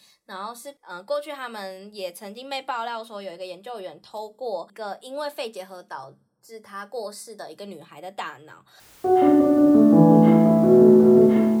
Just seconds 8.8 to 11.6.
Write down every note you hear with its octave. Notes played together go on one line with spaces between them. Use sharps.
F#4
D4
D4
D4
A3
E3
A3
E4
E4
B2
A3
B2
A3
E4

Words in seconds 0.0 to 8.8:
然后是，嗯、呃，过去他们也曾经被爆料说，有一个研究员偷过一个因为肺结核导。是他过世的一个女孩的大脑，